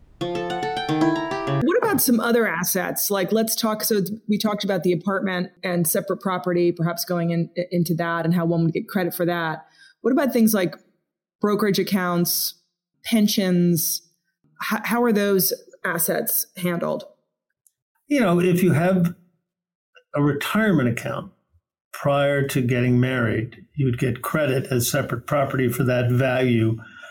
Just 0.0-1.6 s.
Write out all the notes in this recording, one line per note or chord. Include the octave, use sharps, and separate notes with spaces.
F3
A4
F#5
A4
G5
D#3
E4
A#5
G4
C#3